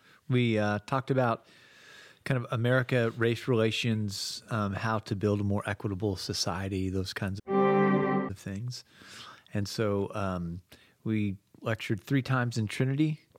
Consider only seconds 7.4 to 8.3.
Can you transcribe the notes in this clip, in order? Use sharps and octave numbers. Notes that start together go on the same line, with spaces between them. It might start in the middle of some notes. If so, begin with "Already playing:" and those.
D3 G3 C4 G4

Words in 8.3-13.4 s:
of things. And so um, we lectured three times in Trinity